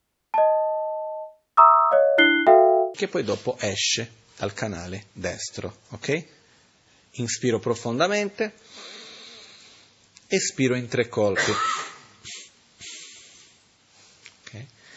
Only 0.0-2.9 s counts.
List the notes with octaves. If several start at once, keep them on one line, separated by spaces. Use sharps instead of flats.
D#5 A5
E5 A#5 C#6 D#6 E6
C#5 D#5 F5
D4 E4 F#6 C7 G7
F#4 A4 E5 F5 G5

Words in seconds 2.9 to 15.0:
che poi dopo esce dal canale destro. Ok? Inspiro profondamente, espiro in tre colpi. Okay.